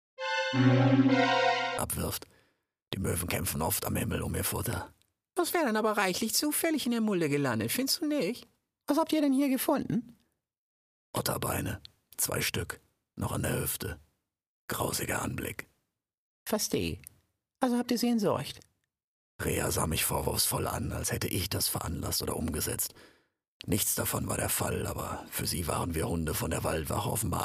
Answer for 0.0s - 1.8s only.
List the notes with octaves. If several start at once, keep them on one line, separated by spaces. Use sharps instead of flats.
C5 A5 F#6
B2 C4 C#4
B4 C5 F5 F#5 A#5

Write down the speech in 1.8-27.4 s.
abwirft. Die Möwen kämpfen oft am Himmel um ihr Futter. Das wäre dann aber reichlich zufällig in der Mulde gelandet, findest du nicht? Was habt ihr denn hier gefunden? Otterbeine, zwei Stück, noch an der Hüfte. Grausiger Anblick. Verstehe. Also habt ihr sie entsorgt? Rea sah mich vorwurfsvoll an, als hätte ich das veranlasst oder umgesetzt. Nichts davon war der Fall, aber für sie waren wir Hunde von der Waldwache offenbar